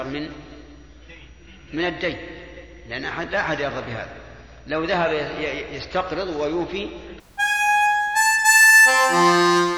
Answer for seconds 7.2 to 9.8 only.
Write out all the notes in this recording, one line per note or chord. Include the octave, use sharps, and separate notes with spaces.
G#5
A5
A5
C4
F3